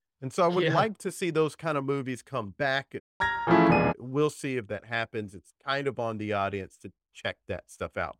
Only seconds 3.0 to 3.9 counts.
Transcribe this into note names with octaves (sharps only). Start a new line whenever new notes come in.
A#5 F6 G#6 A#6
E3 F3 A3 C#4 E4 G#4
F1 B2 G#3 D4 G#4 D#7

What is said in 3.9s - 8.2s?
We'll see if that happens. It's kind of on the audience to check that stuff out.